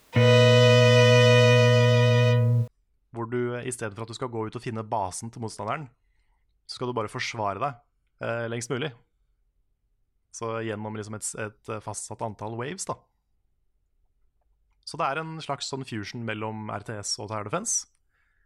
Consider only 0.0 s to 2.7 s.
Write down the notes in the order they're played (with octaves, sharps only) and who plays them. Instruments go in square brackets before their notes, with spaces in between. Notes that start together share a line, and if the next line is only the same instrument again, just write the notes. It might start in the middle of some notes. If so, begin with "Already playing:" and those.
[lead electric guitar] A#2 [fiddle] B4 D#5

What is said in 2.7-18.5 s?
hvor du i stedet for at du skal gå ut og finne basen til motstanderen, så skal du bare forsvare deg uh, lengst mulig. Så gjennom liksom et, et fastsatt antall waves, da. Så det er en slags sånn fusion mellom RTS og Tower Defense,